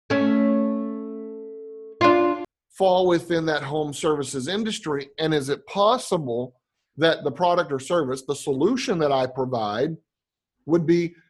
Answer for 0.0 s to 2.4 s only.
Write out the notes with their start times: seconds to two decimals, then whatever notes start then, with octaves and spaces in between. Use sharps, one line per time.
0.10 A3 C#4
2.01 D4 F4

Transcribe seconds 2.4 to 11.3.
fall within that home services industry? And is it possible that the product or service, the solution that I provide, would be